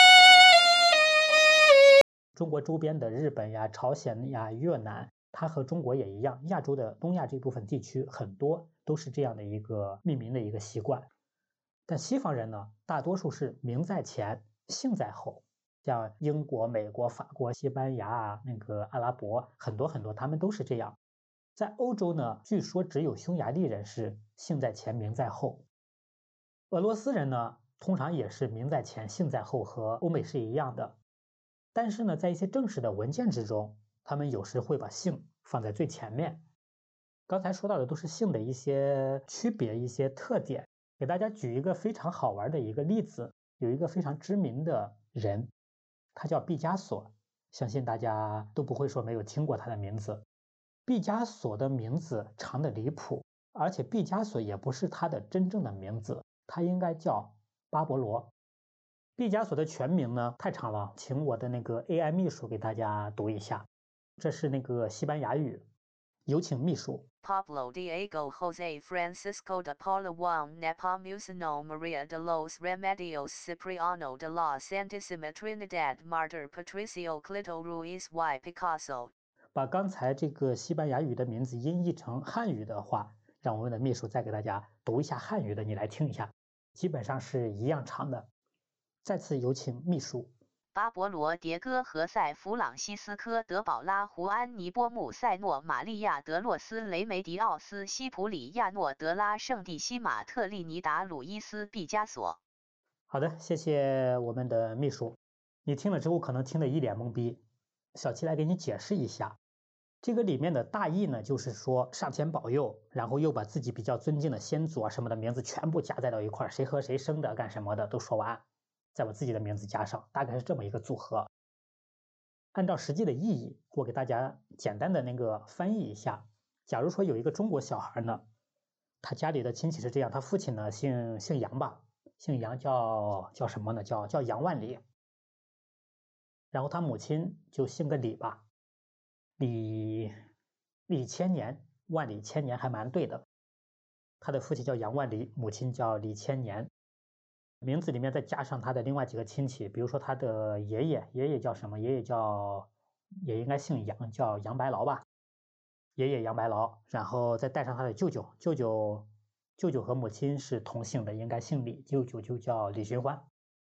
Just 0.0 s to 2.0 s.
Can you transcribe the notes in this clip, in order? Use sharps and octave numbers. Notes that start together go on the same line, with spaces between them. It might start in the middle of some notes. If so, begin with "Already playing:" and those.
Already playing: F#5
F5
D#5
D#5
C#5